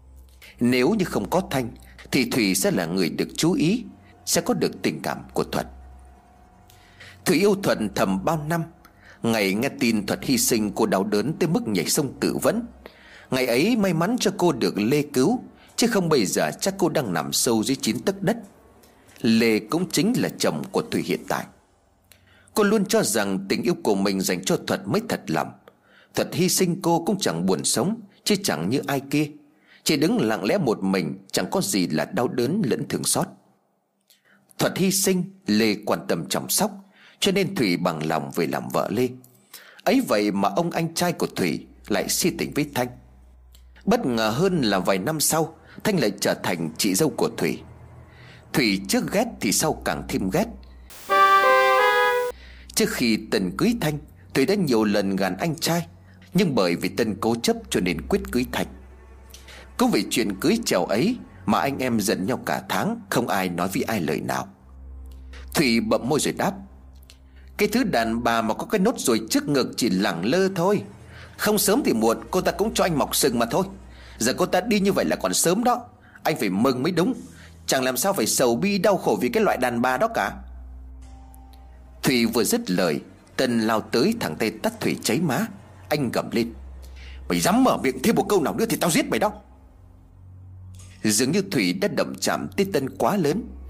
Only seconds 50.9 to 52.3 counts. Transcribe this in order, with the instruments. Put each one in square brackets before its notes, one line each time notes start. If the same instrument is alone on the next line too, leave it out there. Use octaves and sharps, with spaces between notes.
[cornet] G4 [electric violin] D5
[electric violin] C5
[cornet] G#4 [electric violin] B4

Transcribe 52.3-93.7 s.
Trước khi Tân cưới Thanh, Thủy đã nhiều lần gàn anh trai, Nhưng bởi vì Tân cố chấp cho nên quyết cưới Thanh. Cũng vì chuyện cưới chèo ấy Mà anh em giận nhau cả tháng, Không ai nói với ai lời nào. Thủy bậm môi rồi đáp cái thứ đàn bà mà có cái nốt rồi trước ngực chỉ lẳng lơ thôi. Không sớm thì muộn, cô ta cũng cho anh mọc sừng mà thôi. Giờ cô ta đi như vậy là còn sớm đó. Anh phải mừng mới đúng. Chẳng làm sao phải sầu bi đau khổ vì cái loại đàn bà đó cả. Thủy vừa dứt lời, Tân lao tới thẳng tay tắt Thủy cháy má. Anh gầm lên. Mày dám mở miệng thêm một câu nào nữa thì tao giết mày đó. Dường như Thủy đã động chạm tới Tân quá lớn.